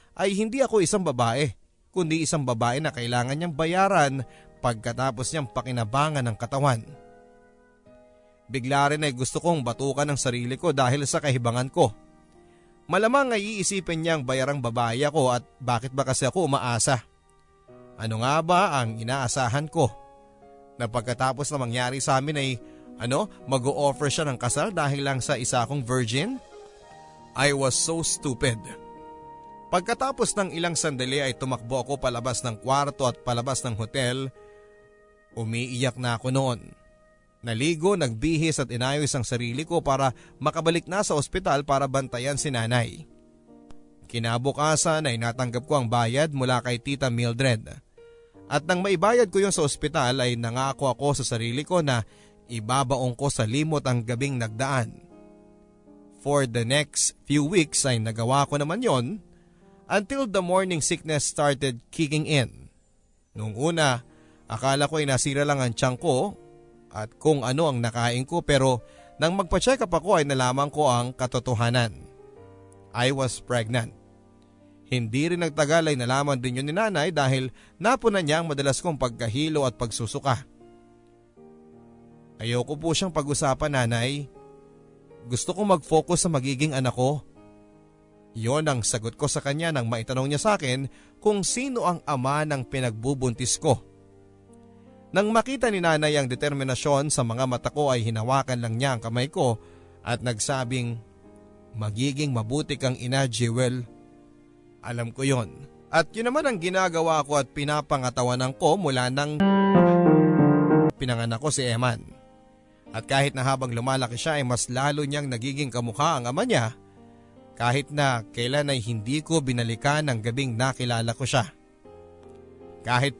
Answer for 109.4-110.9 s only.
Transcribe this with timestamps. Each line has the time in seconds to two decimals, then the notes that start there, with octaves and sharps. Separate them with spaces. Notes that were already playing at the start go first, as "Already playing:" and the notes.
Already playing: G3
109.75 F3
110.06 D#3
110.38 D3
110.70 D#3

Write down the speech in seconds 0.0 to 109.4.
ay hindi ako isang babae, kundi isang babae na kailangan niyang bayaran pagkatapos niyang pakinabangan ng katawan. Bigla rin ay gusto kong batukan ang sarili ko dahil sa kahibangan ko. Malamang ay iisipin niyang bayarang babae ako at bakit ba kasi ako umaasa. Ano nga ba ang inaasahan ko? Na pagkatapos na mangyari sa amin ay ano, mag-o-offer siya ng kasal dahil lang sa isa akong virgin? I was so stupid. Pagkatapos ng ilang sandali ay tumakbo ako palabas ng kwarto at palabas ng hotel. Umiiyak na ako noon. Naligo, nagbihis at inayos ang sarili ko para makabalik na sa ospital para bantayan si nanay. Kinabukasan ay natanggap ko ang bayad mula kay Tita Mildred. At nang maibayad ko yung sa ospital ay nangako ako sa sarili ko na ibabaong ko sa limot ang gabing nagdaan. For the next few weeks ay nagawa ko naman yon until the morning sickness started kicking in. Noong una, akala ko ay nasira lang ang tiyan ko at kung ano ang nakain ko pero nang magpa-check up ako ay nalaman ko ang katotohanan. I was pregnant. Hindi rin nagtagal ay nalaman din yun ni nanay dahil napunan niya ang madalas kong pagkahilo at pagsusuka. Ayoko po siyang pag-usapan nanay. Gusto kong mag-focus sa magiging anak ko. Yon ang sagot ko sa kanya nang maitanong niya sa akin kung sino ang ama ng pinagbubuntis ko. Nang makita ni nanay ang determinasyon sa mga mata ko ay hinawakan lang niya ang kamay ko at nagsabing, Magiging mabuti kang ina, Jewel. Alam ko yon. At yun naman ang ginagawa ko at pinapangatawanan ko mula nang